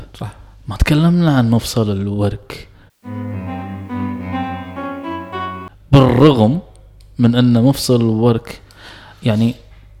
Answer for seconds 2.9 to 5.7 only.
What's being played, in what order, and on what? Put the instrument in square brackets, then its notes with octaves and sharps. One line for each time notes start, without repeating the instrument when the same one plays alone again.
[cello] G#2 [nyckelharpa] B3
[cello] F#2
[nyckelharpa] C4
[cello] G2
[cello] G2 [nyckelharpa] B3
[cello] F#2
[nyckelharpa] C4
[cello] F#2
[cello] F2 [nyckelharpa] C#4
[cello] F#2 [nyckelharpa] E4
[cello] F#2 [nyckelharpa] F#4